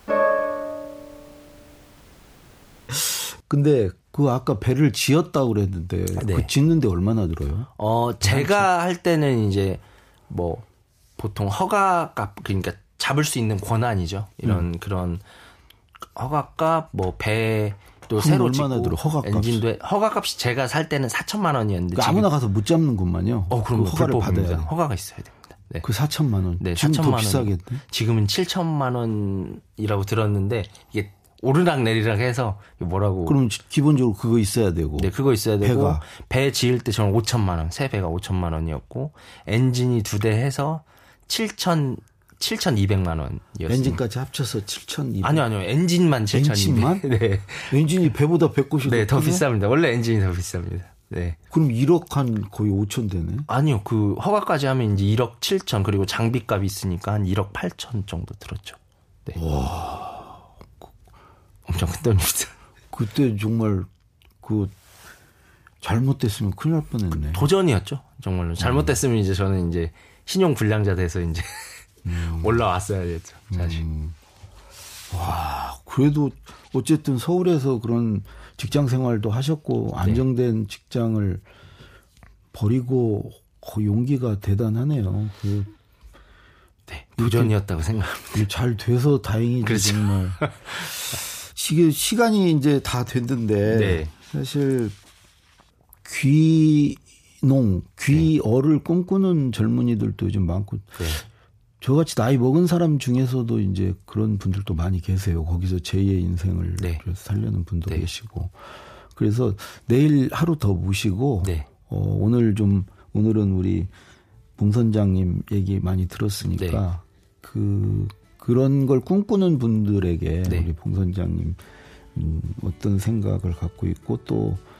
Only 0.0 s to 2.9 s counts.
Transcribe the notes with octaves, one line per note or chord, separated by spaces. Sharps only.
D4 A4 C#5 D#5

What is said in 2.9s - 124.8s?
근데 그 아까 배를 지었다고 그랬는데 네. 그 짓는데 얼마나 들어요? 어, 제가 할 때는 이제 뭐 보통 허가값 그러니까 잡을 수 있는 권한이죠. 이런 음. 그런 허가값 뭐배 또 새로 얼마나 들어 허가값 엔진도 허가값이 제가 살 때는 4천만 원이었는데 그러니까 아무나 가서 못 잡는군만요. 어 그럼 그 허가를 받아야 돼. 허가가 있어야 됩니다. 네. 그 4천만 원. 네, 지금 4천만 더 비싸겠네. 지금은 7천만 원이라고 들었는데 이게 오르락 내리락 해서 뭐라고 그럼 기본적으로 그거 있어야 되고 네 그거 있어야 되고 배가. 배 지을 때 저는 5천만 원 새 배가 5천만 원이었고 엔진이 두 대 해서 7천 7,200만 원이었어요. 엔진까지 합쳐서 7,200. 아니요, 아니요. 엔진만 7,200. 엔진만? 네. 엔진이 배보다 190. 네, 더 비쌉니다. 원래 엔진이 더 비쌉니다. 네. 그럼 1억 한 거의 5천 되네? 아니요. 그 허가까지 하면 이제 1억 7천 그리고 장비값이 있으니까 한 1억 8천 정도 들었죠. 네. 와. 엄청 큰 돈입니다. 그때 정말 그 잘못됐으면 큰일 날 뻔했네. 도전이었죠. 정말로. 잘못됐으면 이제 저는 이제 신용 불량자 돼서 이제 음. 올라왔어야 됐죠, 사실. 음. 와, 그래도 어쨌든 서울에서 그런 직장 생활도 하셨고 네. 안정된 네. 직장을 버리고 그 용기가 대단하네요. 그 네, 도전이었다고 생각합니다. 잘 돼서 다행이지 그렇죠. 정말. 시, 시간이 이제 다 됐는데 네. 사실 귀농, 귀어를 네. 꿈꾸는 젊은이들도 요즘 많고 네. 저같이 나이 먹은 사람 중에서도 이제 그런 분들도 많이 계세요. 거기서 제2의 인생을 네. 살려는 분도 네. 계시고. 그래서 내일 하루 더 모시고 네. 어, 오늘 좀 오늘은 우리 봉 선장님 얘기 많이 들었으니까 네. 그 그런 걸 꿈꾸는 분들에게 네. 우리 봉 선장님 음, 어떤 생각을 갖고 있고 또